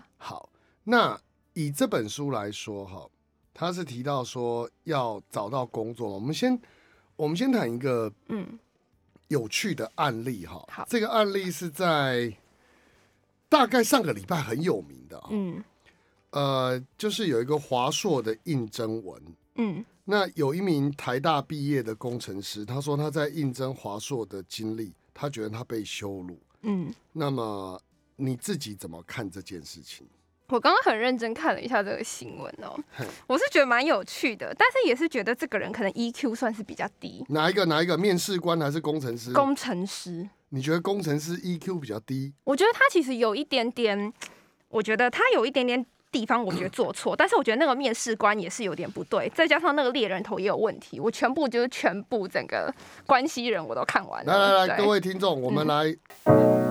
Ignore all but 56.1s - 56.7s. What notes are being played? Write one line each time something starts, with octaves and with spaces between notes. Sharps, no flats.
B2 F#3 A3 D#4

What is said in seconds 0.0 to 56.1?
好，那以这本书来说哈，他是提到说要找到工作，我们先。我们先谈一个嗯有趣的案例哈。好，这个案例是在大概上个礼拜很有名的嗯呃，就是有一个华硕的应征文嗯，那有一名台大毕业的工程师，他说他在应征华硕的经历，他觉得他被羞辱嗯。那么你自己怎么看这件事情？我刚刚很认真看了一下这个新闻哦，我是觉得蛮有趣的，但是也是觉得这个人可能 EQ 算是比较低。哪一个？哪一个？面试官还是工程师？工程师。你觉得工程师 EQ 比较低？我觉得他其实有一点点，我觉得他有一点点地方，我觉得做错。但是我觉得那个面试官也是有点不对，再加上那个猎人头也有问题。我全部就是全部整个关系人我都看完了。来来来，各位听众，我们来。